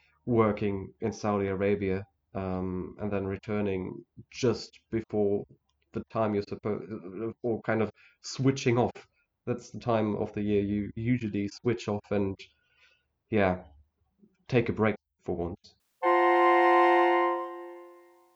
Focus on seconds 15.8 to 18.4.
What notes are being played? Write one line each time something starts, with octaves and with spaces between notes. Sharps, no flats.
F4 C5 F#5 A5 A#5 C6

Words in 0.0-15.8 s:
working in Saudi Arabia um, and then returning just before the time you're supposed, or kind of switching off That's the time of the year you usually switch off and, yeah, take a break for once.